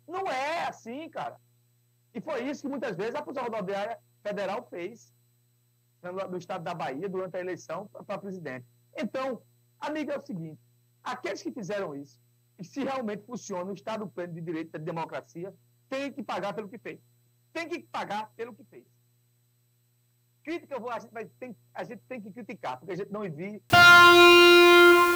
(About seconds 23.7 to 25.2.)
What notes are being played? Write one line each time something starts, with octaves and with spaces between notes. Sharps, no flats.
F4